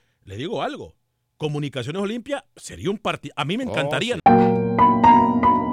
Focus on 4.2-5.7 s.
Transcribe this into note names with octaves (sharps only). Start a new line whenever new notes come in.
A#2 F#3 A#3 G5
B5
A#5
B5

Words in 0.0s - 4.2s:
le digo algo. Comunicaciones Olimpia sería un partido. A mí me Oh, encantaría sí.